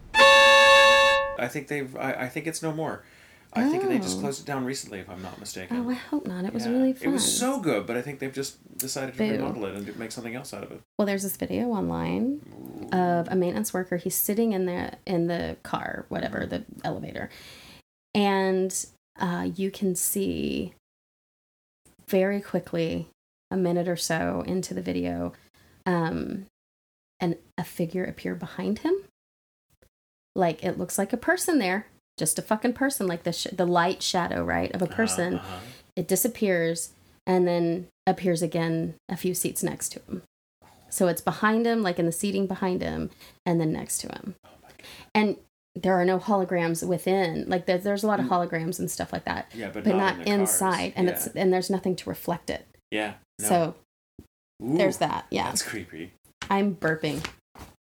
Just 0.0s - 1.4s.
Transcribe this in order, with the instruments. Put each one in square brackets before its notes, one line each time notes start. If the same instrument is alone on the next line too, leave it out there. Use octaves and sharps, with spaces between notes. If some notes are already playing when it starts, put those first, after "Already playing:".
[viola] C#5 A5